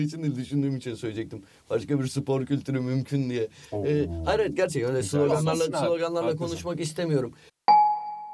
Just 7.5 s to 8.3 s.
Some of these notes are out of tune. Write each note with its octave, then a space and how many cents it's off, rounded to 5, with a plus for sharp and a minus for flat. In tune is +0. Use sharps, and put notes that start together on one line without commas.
G#5 +20